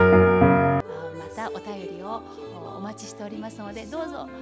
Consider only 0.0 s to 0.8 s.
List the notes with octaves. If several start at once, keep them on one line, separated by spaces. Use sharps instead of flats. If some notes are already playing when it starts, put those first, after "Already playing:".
Already playing: F#2 A#4
F#2
C#3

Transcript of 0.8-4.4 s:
またお便りをお待ちしておりますのでどうぞ